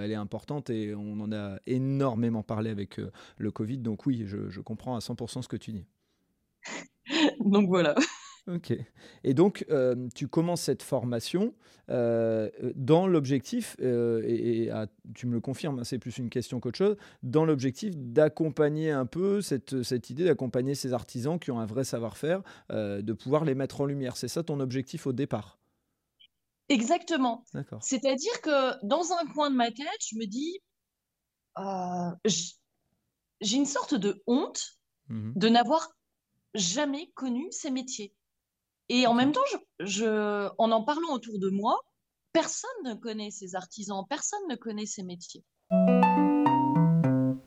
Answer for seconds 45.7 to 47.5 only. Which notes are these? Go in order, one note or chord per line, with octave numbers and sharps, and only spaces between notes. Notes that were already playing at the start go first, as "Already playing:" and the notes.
Already playing: F#3 E5
B3
A5
D4
C3 A#5
E3
C3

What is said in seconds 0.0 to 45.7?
importante et on en a énormément parlé avec le Covid. Donc oui, je comprends à 100% ce que tu dis. donc voilà. Ok. Et donc, euh, tu commences cette formation euh, dans l'objectif, euh, et, ah, tu me le confirmes, hein, c'est plus une question qu'autre chose, dans l'objectif d'accompagner un peu cette, cette idée, d'accompagner ces artisans qui ont un vrai savoir-faire, de pouvoir les mettre en lumière. C'est ça ton objectif au départ? Exactement. C'est-à-dire que dans un coin de ma tête, je me dis, j'ai une sorte de honte mmh de n'avoir jamais connu ces métiers. Et en même temps, je, en en parlant autour de moi, personne ne connaît ces artisans, personne ne connaît ces métiers.